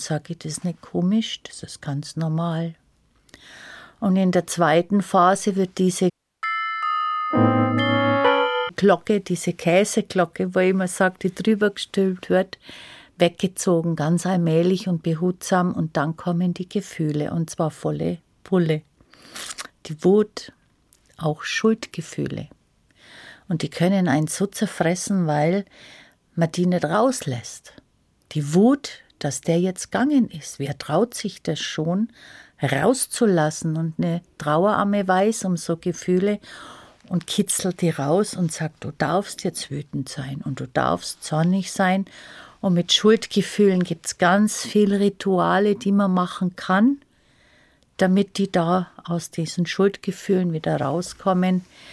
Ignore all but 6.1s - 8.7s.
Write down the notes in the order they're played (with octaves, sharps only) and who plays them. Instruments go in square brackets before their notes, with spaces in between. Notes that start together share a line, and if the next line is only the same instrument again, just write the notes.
[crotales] E6 A6 C7
D#6
[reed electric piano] A2 B3 D#4 [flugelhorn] C4
[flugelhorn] C#4 [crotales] A6 C7 G7
[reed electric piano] B4 A5 [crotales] F6 D7 F#7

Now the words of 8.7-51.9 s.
Glocke, diese Käseglocke, wo immer sagt, die drüber gestülpt wird, weggezogen, ganz allmählich und behutsam. Und dann kommen die Gefühle, und zwar volle Pulle. Die Wut, auch Schuldgefühle. Und die können einen so zerfressen, weil man die nicht rauslässt. Die Wut, dass der jetzt gegangen ist. Wer traut sich das schon rauszulassen? Und eine Trauerarme weiß um so Gefühle und kitzelt die raus und sagt, du darfst jetzt wütend sein und du darfst zornig sein. Und mit Schuldgefühlen gibt es ganz viele Rituale, die man machen kann, damit die da aus diesen Schuldgefühlen wieder rauskommen.